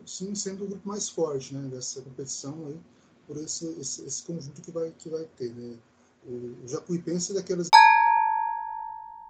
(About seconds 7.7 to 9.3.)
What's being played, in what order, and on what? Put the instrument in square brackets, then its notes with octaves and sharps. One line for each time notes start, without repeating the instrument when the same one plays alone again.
[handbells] A5 A#5 G#6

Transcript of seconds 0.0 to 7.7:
sim, sendo o grupo mais forte né, dessa competição aí, por esse, esse, esse, conjunto que vai, que vai ter. Né. O, o Jacuipense é daquelas